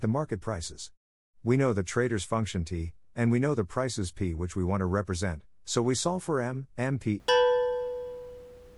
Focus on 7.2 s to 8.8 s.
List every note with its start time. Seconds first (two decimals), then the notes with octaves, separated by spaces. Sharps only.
7.28 B4 A5 B5 G6 A6 F#7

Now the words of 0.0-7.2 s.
the market prices. We know the trader's function T, and we know the prices P which we want to represent, so we solve for M, MP